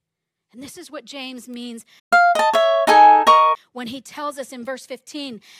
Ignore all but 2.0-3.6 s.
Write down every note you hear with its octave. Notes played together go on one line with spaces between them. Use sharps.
F5
D#5 A5
C#5 E5
D#4 G#4 A4 G#5
A#4 D#5 C#6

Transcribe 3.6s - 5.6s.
when he tells us in verse 15